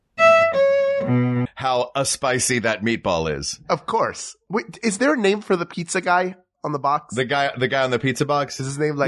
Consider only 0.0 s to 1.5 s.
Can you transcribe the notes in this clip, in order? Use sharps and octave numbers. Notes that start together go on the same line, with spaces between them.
E5
C#5
B2